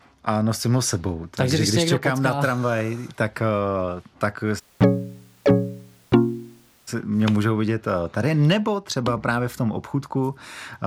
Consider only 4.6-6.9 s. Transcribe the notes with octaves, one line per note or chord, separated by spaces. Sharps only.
A#2 F#3 C#4 G#4 C#5
A#2 F#3 C#4 G#4 C#5
B2 A#3 C#4 F4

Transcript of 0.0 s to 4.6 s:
a nosím ho sebou. Takže, Takže když, čekám potká... na tramvaj, tak, eh, tak